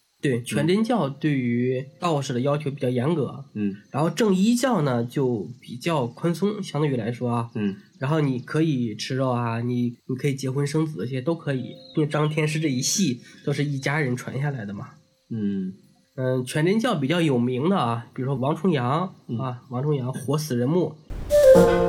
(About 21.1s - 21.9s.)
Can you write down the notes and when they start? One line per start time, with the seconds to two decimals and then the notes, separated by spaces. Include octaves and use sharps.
21.31 D5
21.44 C5
21.55 F3 A#4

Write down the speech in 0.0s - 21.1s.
对，全真教对于道士的要求比较严格，嗯然后正一教呢就比较宽松，相对于来说啊，嗯然后你可以吃肉啊，你你可以结婚生子，这些都可以。因为张天师这一系都是一家人传下来的嘛。嗯嗯，全真教比较有名的啊，比如说王重阳嗯啊，王重阳活死人墓，